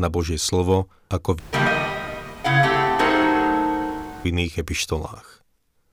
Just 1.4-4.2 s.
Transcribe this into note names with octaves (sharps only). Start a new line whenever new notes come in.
B2 D#3 F3 G3 A#3 A#4
D#5
C#3 E4 F5 F#5
A3 C4 G4
F#3 A3 D#4 F#4 A#4 C5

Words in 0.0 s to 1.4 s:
na Božie slovo ako